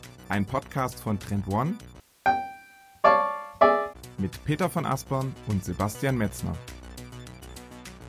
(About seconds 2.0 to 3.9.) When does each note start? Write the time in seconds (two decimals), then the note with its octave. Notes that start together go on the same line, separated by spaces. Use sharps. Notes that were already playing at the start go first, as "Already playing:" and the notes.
2.26 G5
3.04 C#5 D5 F5 A5 C#6
3.61 G#4 D5 E5